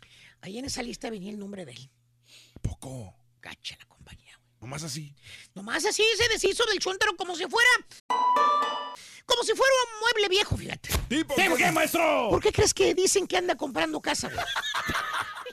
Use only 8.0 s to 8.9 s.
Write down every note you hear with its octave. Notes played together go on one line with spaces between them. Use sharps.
B5
D5
B5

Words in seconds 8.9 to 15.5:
como si fuera un mueble viejo, fíjate. ¿Tipo ¿Qué, qué, maestro? ¿Por qué crees que dicen que anda comprando casa, güey?